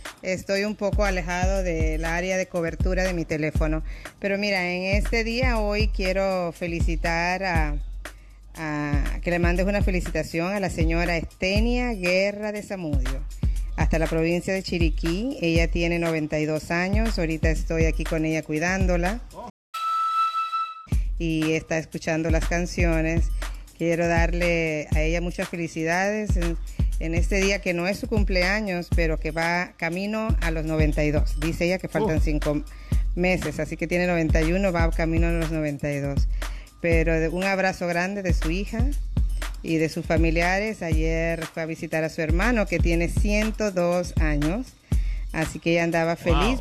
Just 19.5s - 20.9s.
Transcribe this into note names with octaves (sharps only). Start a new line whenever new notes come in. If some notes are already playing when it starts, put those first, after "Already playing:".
E6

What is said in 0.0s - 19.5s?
estoy un poco alejado del área de cobertura de mi teléfono. Pero mira, en este día hoy quiero felicitar a, a- que le mandes una felicitación a la señora Estenia Guerra de Zamudio, hasta la provincia de Chiriquí. Ella tiene 92 años, ahorita estoy aquí con ella cuidándola